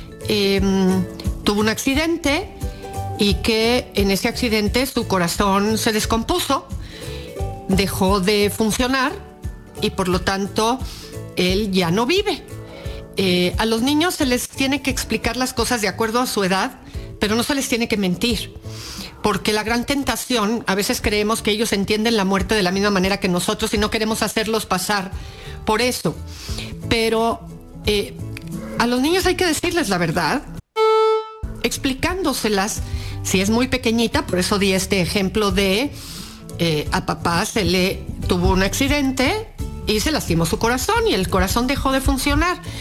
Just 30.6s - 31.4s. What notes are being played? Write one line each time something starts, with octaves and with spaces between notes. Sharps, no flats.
A4